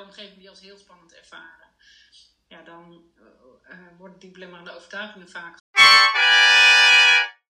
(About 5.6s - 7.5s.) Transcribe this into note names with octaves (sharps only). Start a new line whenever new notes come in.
G4 A4 D5 C6 C#6
G4 A#4 B4 D5 F#5 G#5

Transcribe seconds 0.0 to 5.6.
omgeving die als heel spannend ervaren, ja, dan uh, worden die belemmerende overtuigingen vaak